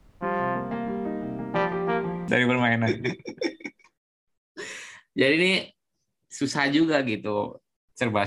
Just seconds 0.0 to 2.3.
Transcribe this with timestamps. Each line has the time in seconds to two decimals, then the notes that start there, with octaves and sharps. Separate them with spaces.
0.22 F3 G3
0.38 C3
0.55 A#3
0.71 A#3
0.88 G3
1.05 D#4
1.21 C3
1.39 A#3
1.54 F3 G3
1.72 G4
1.87 F3 A#3
2.04 F3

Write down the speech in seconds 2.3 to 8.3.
dari permainan. Jadi ini susah juga gitu. Serba